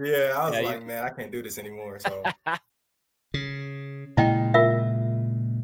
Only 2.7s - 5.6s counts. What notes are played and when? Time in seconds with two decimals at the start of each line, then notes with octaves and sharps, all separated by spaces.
3.34 C#3
4.17 A#2 C#3 G#3 E4 D#5 G5
4.54 F4 A#4 E5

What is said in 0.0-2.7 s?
Yeah, I was yeah, like, you, man, I can't do this anymore. So,